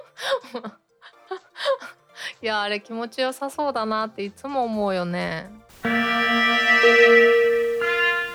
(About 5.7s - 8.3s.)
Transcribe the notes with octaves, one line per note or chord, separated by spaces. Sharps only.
A#3 G4 D5 E5
A#4
F4 F6